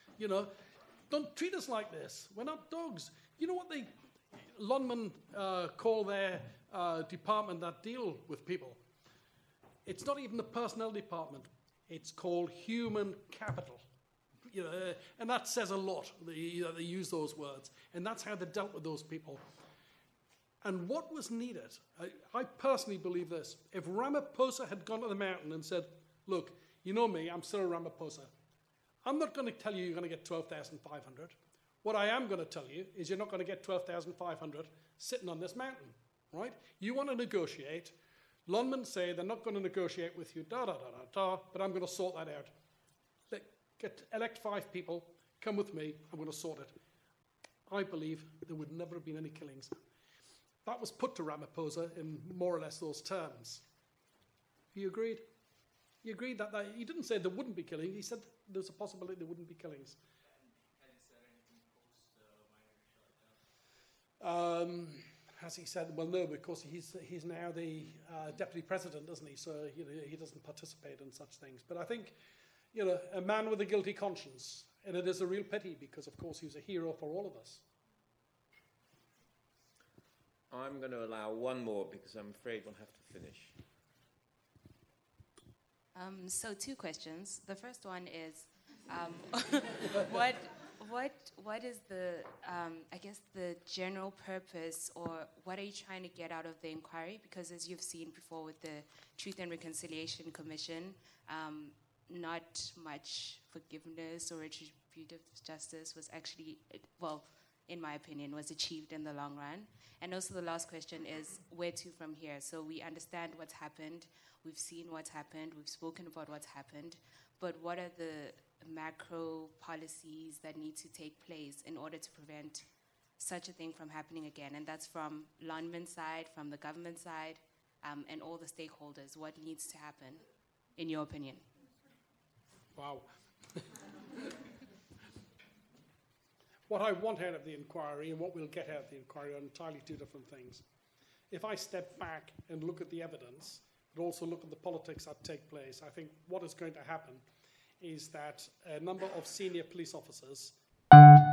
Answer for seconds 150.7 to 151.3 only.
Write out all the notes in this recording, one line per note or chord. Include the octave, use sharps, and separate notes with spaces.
D3 F#5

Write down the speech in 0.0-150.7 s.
You know, don't treat us like this. We're not dogs. You know what they, Lonmin uh, call their uh, department that deal with people? It's not even the personnel department. It's called human capital. You know, uh, and that says a lot. They, you know, they use those words. And that's how they dealt with those people. And what was needed, I, I personally believe this. If Ramaphosa had gone to the mountain and said, Look, you know me, I'm Cyril Ramaphosa. I'm not going to tell you you're going to get 12,500. What I am going to tell you is you're not going to get 12,500 sitting on this mountain, right? You want to negotiate. Lonmin say they're not going to negotiate with you, da da da da da, but I'm going to sort that out. Let, get, elect five people, come with me, I'm going to sort it. I believe there would never have been any killings. That was put to Ramaphosa in more or less those terms. You agreed? You agreed that, that he didn't say there wouldn't be killings, he said there's a possibility there wouldn't be killings. Um, has he said, well, no, because he's, he's now the uh, deputy president, isn't he? So you know, he doesn't participate in such things. But I think, you know, a man with a guilty conscience, and it is a real pity because, of course, he's a hero for all of us. I'm going to allow one more because I'm afraid we'll have to finish. Um, so two questions. The first one is, um, what, what, what is the, um, I guess, the general purpose, or what are you trying to get out of the inquiry? Because as you've seen before with the Truth and Reconciliation Commission, um, not much forgiveness or retributive justice was actually, well, in my opinion, was achieved in the long run. And also, the last question is where to from here? So, we understand what's happened, we've seen what's happened, we've spoken about what's happened, but what are the macro policies that need to take place in order to prevent such a thing from happening again? And that's from Lonmin's side, from the government side, um, and all the stakeholders. What needs to happen, in your opinion? Wow. what I want out of the inquiry and what we'll get out of the inquiry are entirely two different things. If I step back and look at the evidence, but also look at the politics that take place, I think what is going to happen is that a number of senior police officers,